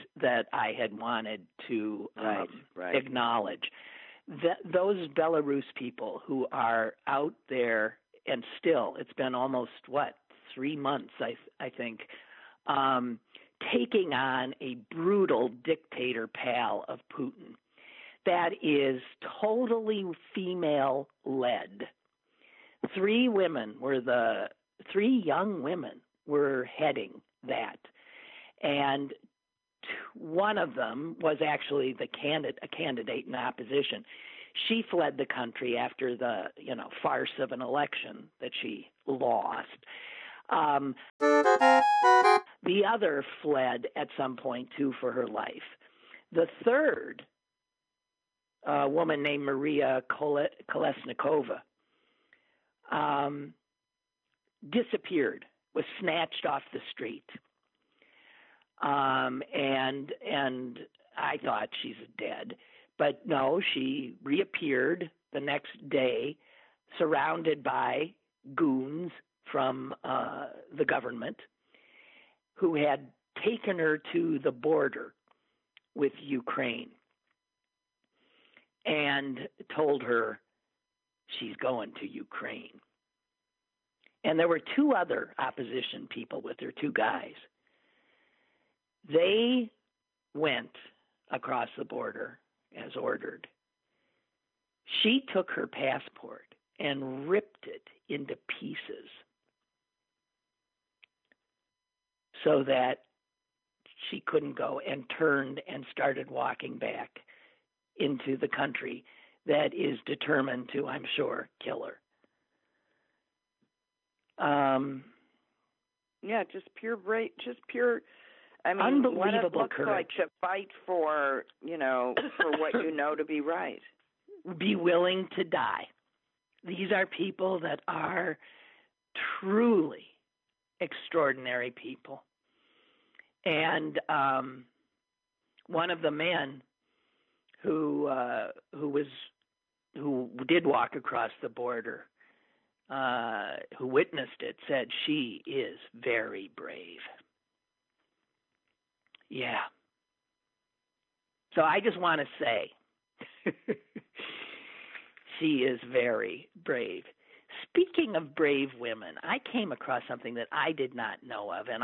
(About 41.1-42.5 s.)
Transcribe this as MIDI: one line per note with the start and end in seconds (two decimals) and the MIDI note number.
41.21 41.41 62
41.21 41.41 69
41.44 41.55 66
41.44 41.55 68
41.44 41.55 72
41.61 41.79 60
41.61 41.79 77
41.61 41.79 80
41.61 41.79 82
41.80 42.03 80
42.03 42.21 66
42.03 42.21 71
42.03 42.21 83
42.24 42.36 66
42.24 42.36 68
42.24 42.36 79
42.24 42.36 84